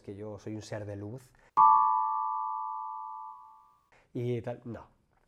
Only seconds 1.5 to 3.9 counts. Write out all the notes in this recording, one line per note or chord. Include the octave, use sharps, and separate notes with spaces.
A5 B5 C#6 D6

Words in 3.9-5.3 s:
y tal, no.